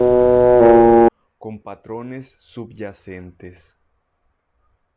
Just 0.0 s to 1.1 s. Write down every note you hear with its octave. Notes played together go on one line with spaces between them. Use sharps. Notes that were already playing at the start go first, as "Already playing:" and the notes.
Already playing: B2
A#2